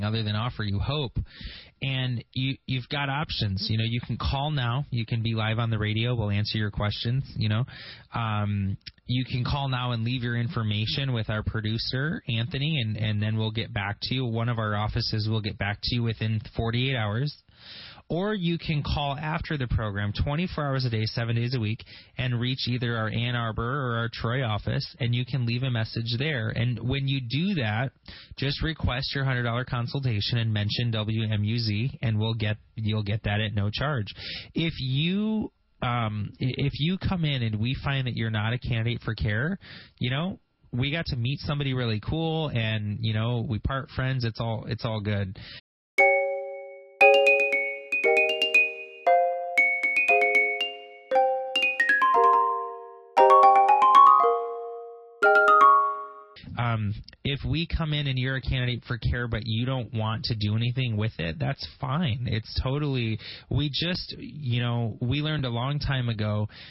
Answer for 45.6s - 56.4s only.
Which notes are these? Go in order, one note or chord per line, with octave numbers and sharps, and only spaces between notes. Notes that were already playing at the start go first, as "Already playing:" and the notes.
G4 C#5 G5 C#7
G#4 C#5 G5 D#7
F7
D#7
D#7
C#7
D#7
G4 A#4 D#5 G5 C#7
D#7
F7
F7
D#7
C5 F5
C#7
C#7
D#7
G#4 C5 F5 D#7
C#7
C#7
F7
C5 G5
F7
D#7
A#6
G#6
C6
G4 A#4 F5 A#5
C6
A#5
G4 C5 D#5 G5 A#5
C#6
G5
G5
G#5
C6
C#6
D#6
A#4 F5
G#4 D#5 G5 F6
F6
D#6
C#6